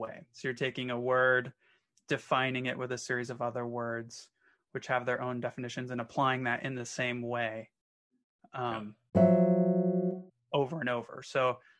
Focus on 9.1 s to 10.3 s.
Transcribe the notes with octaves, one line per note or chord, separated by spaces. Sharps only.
F3 F#3 E5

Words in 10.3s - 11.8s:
yeah. over and over. So